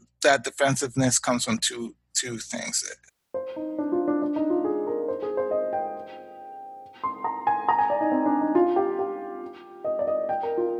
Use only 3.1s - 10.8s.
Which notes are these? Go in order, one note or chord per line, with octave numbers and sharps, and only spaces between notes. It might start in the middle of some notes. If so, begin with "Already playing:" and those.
C5
D#4
D4
F4
D4
D4
D#4
F4
G#4
A#4
C5
G#4
C5
D#5
G5
C6
A#5
G#5
A#5
G#5
D5
D#4
C4
D4
D#4
F4
G4
G4
D#5
D5
D#5
G5
A#4
F4